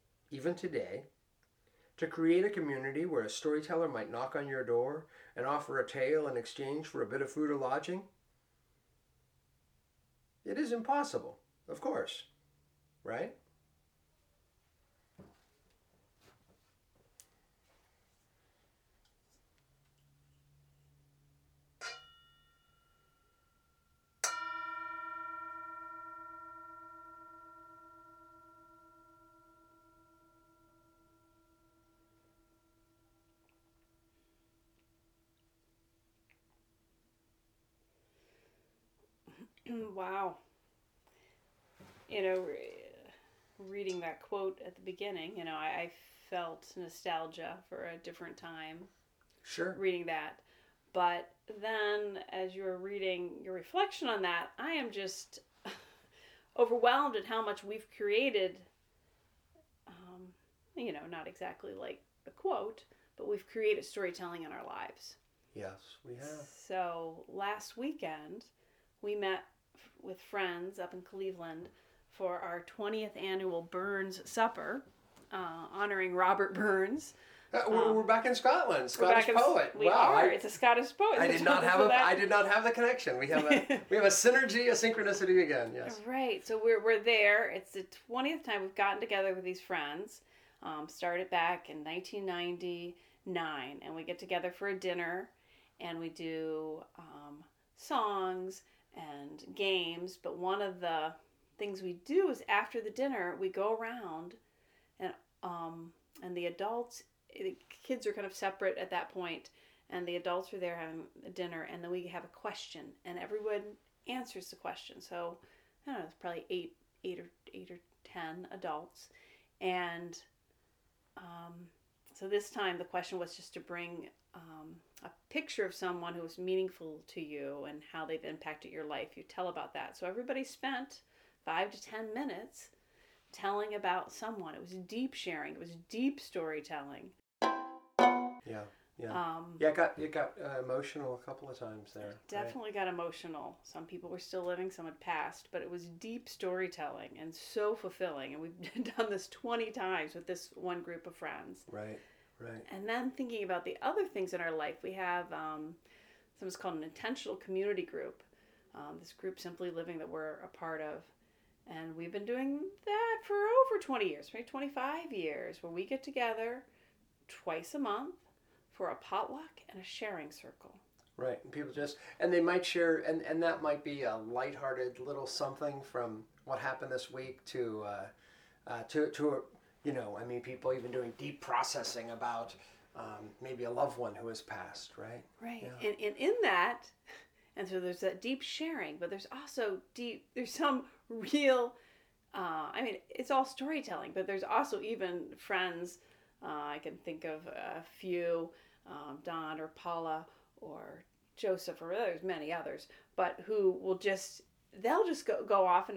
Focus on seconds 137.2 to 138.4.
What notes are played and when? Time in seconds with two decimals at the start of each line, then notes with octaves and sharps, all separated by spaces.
137.42 C4 E4
137.99 B3 F4 F#5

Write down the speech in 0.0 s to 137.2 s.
even today, to create a community where a storyteller might knock on your door and offer a tale in exchange for a bit of food or lodging? It is impossible, of course, right? wow. You know, re- reading that quote at the beginning, you know, I, I felt nostalgia for a different time Sure. reading that. But then, as you were reading your reflection on that, I am just overwhelmed at how much we've created. Um, you know, not exactly like the quote, but we've created storytelling in our lives. Yes, we have. So last weekend, we met with friends up in Cleveland for our 20th annual Burns Supper, uh, honoring Robert Burns. Uh, we're, we're back in Scotland. Scottish in- poet. We wow. are. I, it's a Scottish poet. I did not have a. that- I did not have the connection. We have a. we have a synergy, a synchronicity again. Yes. Right. So we're, we're there. It's the 20th time we've gotten together with these friends. Um, started back in 1999. And we get together for a dinner and we do um, songs and games. But one of the things we do is after the dinner, we go around and, um, and the adults, the kids are kind of separate at that point, and the adults are there having dinner, and then we have a question, and everyone answers the question. So I don't know, it's probably eight, eight or eight or ten adults, and um, so this time the question was just to bring um, a picture of someone who was meaningful to you and how they've impacted your life. You tell about that. So everybody spent five to ten minutes telling about someone. It was deep sharing. It was deep storytelling.